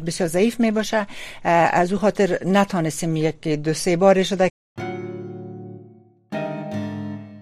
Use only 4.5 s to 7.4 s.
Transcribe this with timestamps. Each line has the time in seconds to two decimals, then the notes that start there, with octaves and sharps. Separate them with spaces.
4.78 A2 D3 F#3 F4 F#5
6.32 D3 D#3 G3 G#3 D#5 E5
6.71 G#2 D3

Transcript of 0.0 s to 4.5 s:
بسیار ضعیف می باشه. از او خاطر نتانستیم یک دو سه بار شده